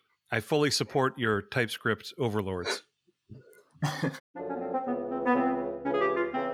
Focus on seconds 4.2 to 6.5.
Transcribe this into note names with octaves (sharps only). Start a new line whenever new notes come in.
F#2 D3 F3 D4
C#4
B3
C4
C4
C#2 C#3 E3 B3
C4
B3
C#2 C#3 E3 C4
C#2 C#3 E3 C#4
G#4
G4
F4
C#3 E3 C4